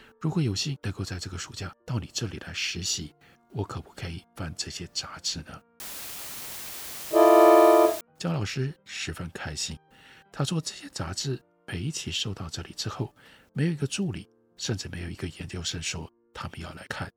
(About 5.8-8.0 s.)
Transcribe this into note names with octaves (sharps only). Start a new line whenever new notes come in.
E4 F4 A4 D5 D#5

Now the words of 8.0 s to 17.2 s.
姜老师十分开心。他说，这些杂志每一期收到这里之后，没有一个助理。甚至没有一个研究生说他们要来看。